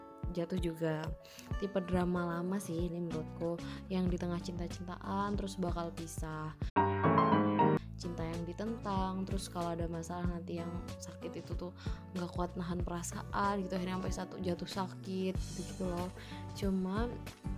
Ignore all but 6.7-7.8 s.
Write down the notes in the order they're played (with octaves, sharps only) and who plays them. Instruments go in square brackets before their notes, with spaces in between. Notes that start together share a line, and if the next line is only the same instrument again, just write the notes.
[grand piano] G2 A#5
E3 A3 C#4 E4 C#6
C6
G#2 B5
D#3 G3 A#3 A#5